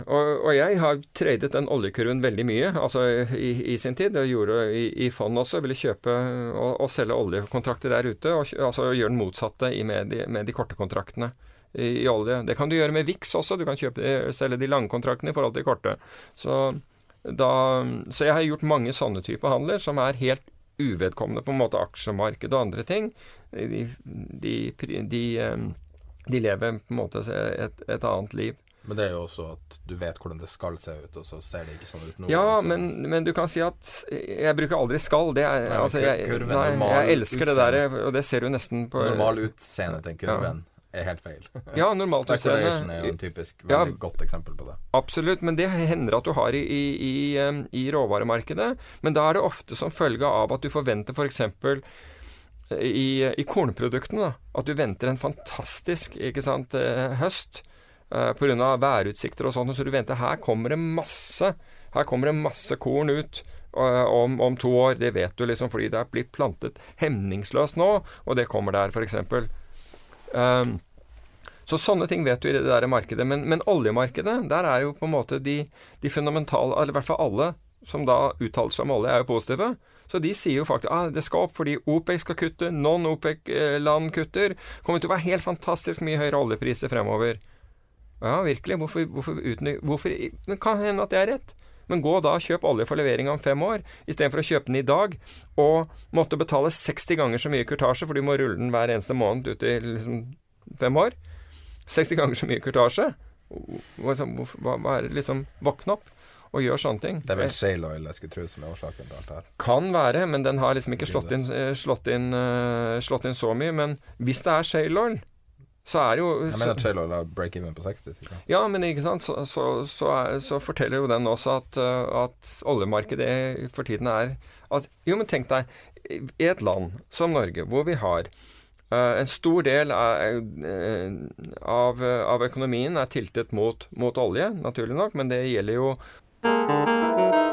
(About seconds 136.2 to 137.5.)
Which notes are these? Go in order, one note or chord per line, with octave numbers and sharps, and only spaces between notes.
G#3 A#3 G4 A4
D3 D#3
A#3
E4 A#4 B4
F#3
D#4 C5 E5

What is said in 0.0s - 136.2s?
Og, og jeg har tradet den oljekurven veldig mye altså i, i sin tid. Det gjorde i, i fond også. Ville kjøpe og, og, selge oljekontrakter der ute. Og, altså gjøre den motsatte med de, med, de, korte kontraktene i, i, olje. Det kan du gjøre med VIX også. Du kan kjøpe, selge de lange kontraktene i forhold til de korte. Så, da, så jeg har gjort mange sånne typer handler som er helt uvedkommende på en måte aksjemarked og andre ting. De, de, de, de lever på en måte et, et annet liv. Men det er jo også at du vet hvordan det skal se ut, og så ser det ikke sånn ut nå. Ja, men, men, du kan si at jeg bruker aldri skal. Det er, nei, altså, jeg, nei, jeg elsker det der, og det ser du nesten på Normal utseende tenker en kurven. Ja. Er helt feil. Ja, normalt Decoration er jo en typisk veldig Ja. godt eksempel på det. Absolutt, men det hender at du har i, i, i, råvaremarkedet. Men da er det ofte som følge av at du forventer f.eks. I, i kornproduktene, da, at du venter en fantastisk ikke sant, eh, høst eh, pga. værutsikter og sånn, så du venter her kommer det masse her kommer det masse korn ut eh, om, om to år. Det vet du liksom fordi det er blitt plantet hemningsløst nå, og det kommer der, f.eks. Um, så sånne ting vet du i det der markedet. Men, men oljemarkedet, der er jo på en måte de, de fundamentale Eller i hvert fall alle som da uttaler seg om olje, er jo positive. Så de sier jo faktisk at ah, det skal opp fordi OPEC skal kutte, non-OPEC-land kutter. Kommer til å være helt fantastisk mye høyere oljepriser fremover. Ja, virkelig. Hvorfor, hvorfor, utny- hvorfor Men kan hende at det er rett. Men gå da og kjøp olje for levering om fem år, istedenfor å kjøpe den i dag og måtte betale 60 ganger så mye kurtasje, for du må rulle den hver eneste måned ut i liksom fem år. 60 ganger så mye kurtasje. Hva, hva, hva er det liksom Våkne opp og gjør sånne ting. Det er vel shale oil jeg skulle tro som er årsaken til alt det her. Kan være, men den har liksom ikke slått inn, eh, slått inn, eh, slått inn så mye. Men hvis det er shale oil, så er jo Jeg mener at la break-even på 60. Ikke? Ja, men ikke sant, så, så, så, er, så forteller jo den også at, uh, at oljemarkedet for tiden er at, Jo, men tenk deg, i et land som Norge, hvor vi har uh, en stor del av, uh, av, av økonomien er tiltet mot, mot olje, naturlig nok, men det gjelder jo